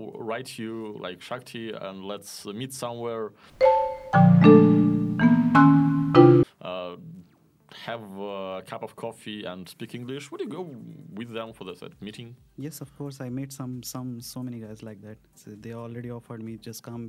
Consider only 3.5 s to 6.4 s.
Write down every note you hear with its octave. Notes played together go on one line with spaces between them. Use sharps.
C5 C#5 A5
A#2 D3 F3 G5
G#3 A3 D4 A4
E3 A#3 B3
D#3 C#4 G#5 C6 E6 F#6
C3 D4 E4 F4 B4 G5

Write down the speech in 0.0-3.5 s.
write you like Shakti and let's meet somewhere,